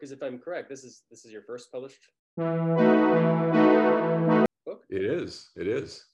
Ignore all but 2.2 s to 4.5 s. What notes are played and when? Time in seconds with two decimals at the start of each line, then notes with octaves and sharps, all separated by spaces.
2.37 E3
2.75 A3 D#4 F#4 B4
3.12 E3
3.51 A3 D#4 F#4 B4
3.89 E3
4.27 A3 D#4 F#4 B4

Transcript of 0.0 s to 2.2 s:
Because if I'm correct, this is this is your first published